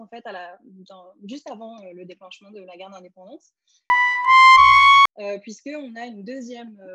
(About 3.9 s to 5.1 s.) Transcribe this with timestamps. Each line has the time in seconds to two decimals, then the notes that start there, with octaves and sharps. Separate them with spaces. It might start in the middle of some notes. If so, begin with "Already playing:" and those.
Already playing: B5
4.27 C6
4.58 C#6